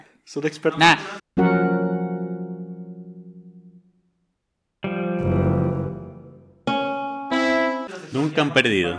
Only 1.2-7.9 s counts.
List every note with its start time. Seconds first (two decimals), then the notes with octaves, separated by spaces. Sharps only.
1.37 F3 F#3 C#4 F#4 A#4 F#5
4.84 F3 G3
5.20 F#1 E3
6.67 C#4
7.31 C4 E4